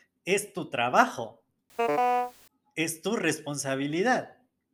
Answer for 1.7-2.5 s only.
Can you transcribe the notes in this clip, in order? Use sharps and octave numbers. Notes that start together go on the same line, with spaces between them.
A#3
D3
B3